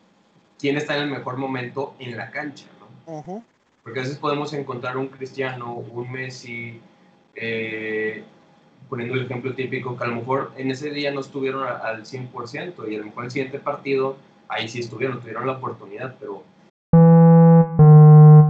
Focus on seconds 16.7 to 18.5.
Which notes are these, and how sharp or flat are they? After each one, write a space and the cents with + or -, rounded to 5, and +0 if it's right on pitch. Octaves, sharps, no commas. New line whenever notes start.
E3 +10
D#3 -40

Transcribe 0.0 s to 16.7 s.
quién está en el mejor momento en la cancha, ¿no? Porque a veces podemos encontrar un Cristiano, un Messi, eh, poniendo el ejemplo típico, que a lo mejor en ese día no estuvieron al 100% y a lo mejor el siguiente partido, ahí sí estuvieron, tuvieron la oportunidad, pero